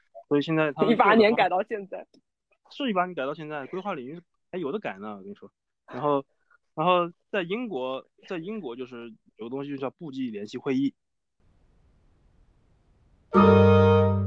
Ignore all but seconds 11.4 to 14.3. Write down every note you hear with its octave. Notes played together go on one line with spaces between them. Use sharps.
G2 G3 A4 A#4 D#5 D6 D#6